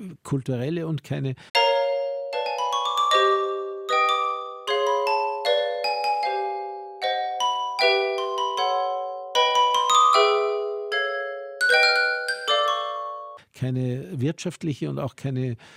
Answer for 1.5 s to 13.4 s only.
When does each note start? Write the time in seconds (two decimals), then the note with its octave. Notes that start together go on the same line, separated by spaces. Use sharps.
1.55 A#4 C#5 F5 A#5
2.33 B4 D5 F5 A5
2.46 G#5
2.58 B5
2.73 C#6
2.85 D6
2.98 D6
3.11 G4 C5 D#5 D6
3.89 B4 D#5 G5 D#6
4.09 D6
4.67 G#4 C#5 F5 C6
4.87 B5
5.07 A5
5.45 B4 D5 F5
5.84 G#5
6.04 G#5
6.23 G4 C5 F5 G#5
7.02 C5 D#5 F#5
7.40 B5
7.79 G4 B4 E5 G5
8.18 C6
8.38 B5
8.57 A4 C#5 F#5 C6
9.35 B4 D#5 G5 B5
9.55 B5
9.75 C6
9.90 D#6
9.95 D6
10.13 G#4 B4 E5 G5 E6
10.92 A4 C#5 F5 G#6
11.61 F#6
11.69 B4 D#5 G5 G6
11.83 F6
11.96 F#6
12.28 G6
12.48 A4 D5 F5 D6
12.68 C#6